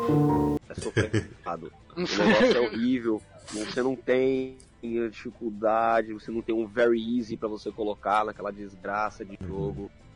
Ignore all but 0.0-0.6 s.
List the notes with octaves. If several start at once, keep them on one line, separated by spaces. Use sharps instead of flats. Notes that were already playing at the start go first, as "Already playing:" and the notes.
Already playing: A#3 C6
D3
D2 A#5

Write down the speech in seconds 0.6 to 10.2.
É sofrer calado. O negócio é horrível. Você não tem dificuldade, você não tem um very easy pra você colocar naquela desgraça de jogo.